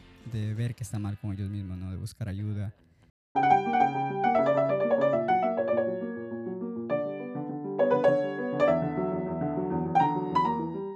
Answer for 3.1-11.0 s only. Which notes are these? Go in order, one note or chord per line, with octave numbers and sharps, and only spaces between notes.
C#3 G5
F#5
G3 G5
A#3
F#5
C#3 G5
C#3
G3
A#3 F#5
C#3 E5
D5
C#3 E5
G3 D5
A#3 D5
C#5
C#3 D5
A#2 E5
F#3 F#5
A#3 E5
A#2 C#5
A#2 D5
C#5
F#3
A#3
A#2
A#2
F#3
A#3
A#2
D3 D5
G3
B3
D3
D3
G3
B3 C#5
D3 B4
D3 C#5
G3
B3
D3
D5
E2 E5
D3
F#3
E2
E2
D3
F#3
E2
E2
G5
D3 A#5
F#3
E2 B5
A#3 A#5
E3
G3